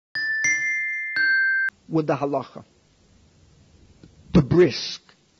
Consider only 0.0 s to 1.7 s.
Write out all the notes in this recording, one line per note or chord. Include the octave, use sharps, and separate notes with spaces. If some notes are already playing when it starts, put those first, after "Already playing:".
A6
C7
G6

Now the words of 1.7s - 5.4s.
were the halacha, the brisk,